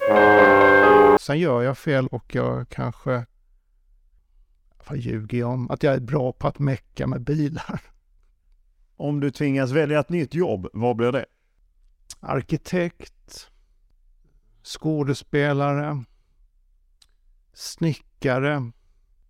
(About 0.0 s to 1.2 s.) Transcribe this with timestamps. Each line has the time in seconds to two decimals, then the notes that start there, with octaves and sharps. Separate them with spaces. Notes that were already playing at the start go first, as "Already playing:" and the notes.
Already playing: C5 C#5
0.09 G#2
0.16 C5
0.38 G2 C5
0.61 C5
0.83 G#4